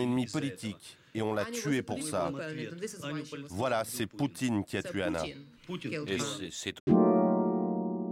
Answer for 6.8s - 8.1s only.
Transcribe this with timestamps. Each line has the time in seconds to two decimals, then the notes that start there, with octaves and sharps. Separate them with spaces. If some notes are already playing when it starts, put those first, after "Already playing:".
6.87 F#3 A3 A#3 D#4 F4 G4